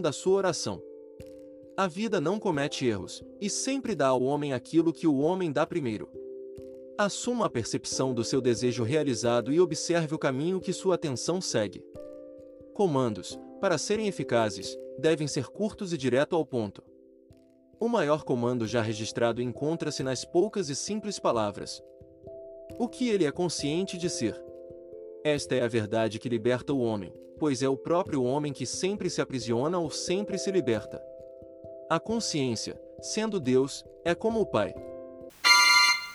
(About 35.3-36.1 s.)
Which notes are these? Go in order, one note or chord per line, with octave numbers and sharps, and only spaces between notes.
B5 D6 F6 C7